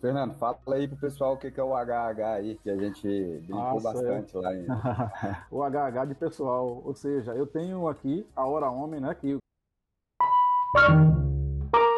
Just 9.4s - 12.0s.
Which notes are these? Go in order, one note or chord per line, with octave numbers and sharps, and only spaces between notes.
B5
C2 D5 C#6 F6
F2 D#3
C#2
A#4 A#5 D6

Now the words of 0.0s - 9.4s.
Fernando, fala Fala aí pro pessoal o que é o HH aí, que a gente brincou Nossa, bastante é. lá. Em... o HH de pessoal, ou seja, eu tenho aqui a hora homem, né, que o